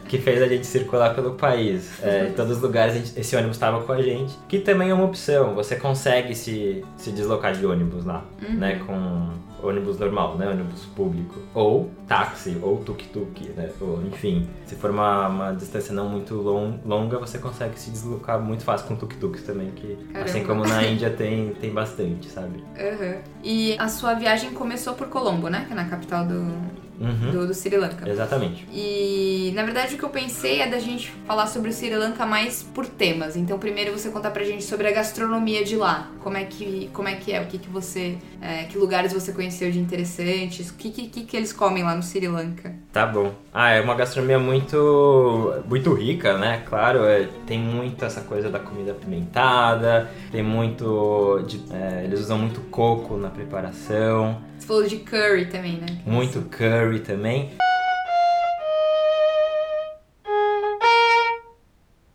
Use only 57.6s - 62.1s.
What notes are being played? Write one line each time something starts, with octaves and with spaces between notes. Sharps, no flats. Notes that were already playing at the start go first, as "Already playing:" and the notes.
Already playing: F#5
F5
D#5
G#4
A#4